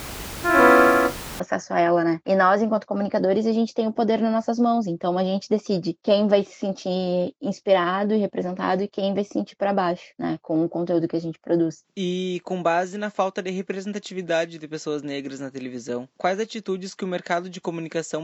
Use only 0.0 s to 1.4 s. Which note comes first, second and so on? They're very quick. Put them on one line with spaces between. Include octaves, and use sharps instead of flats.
F4 E4 C#4 B3